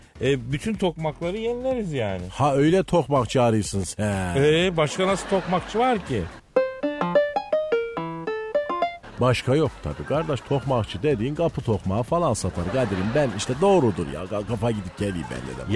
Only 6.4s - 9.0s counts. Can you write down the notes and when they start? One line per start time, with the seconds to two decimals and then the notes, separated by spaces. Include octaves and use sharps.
6.56 C5
6.83 D4
7.01 F3
7.15 D5
7.36 G#5
7.52 D#5
7.72 A#4
7.97 E3
8.27 A4
8.55 D5
8.69 F4
8.82 F5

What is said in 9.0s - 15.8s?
Başka yok tabi kardeş tokmakçı dediğin kapı tokmağı falan satar Kadir'im ben işte doğrudur ya kafa gidip geleyim ben de.